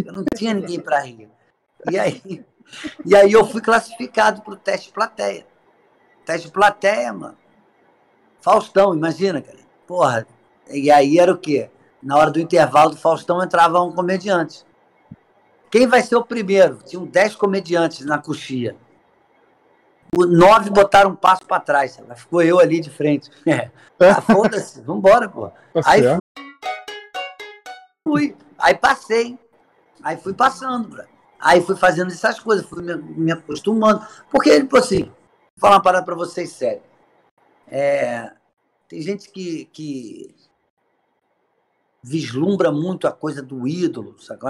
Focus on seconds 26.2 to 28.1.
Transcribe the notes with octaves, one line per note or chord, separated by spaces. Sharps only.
C#4
G#4 D#5 F#5
G#4
C#5 F#5
G#4
F#5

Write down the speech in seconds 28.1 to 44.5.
fui. Aí passei. Aí fui passando, bro. Aí fui fazendo essas coisas, fui me, me acostumando. Porque, tipo assim, vou falar uma parada pra vocês sério. É, tem gente que, que vislumbra muito a coisa do ídolo, sabe?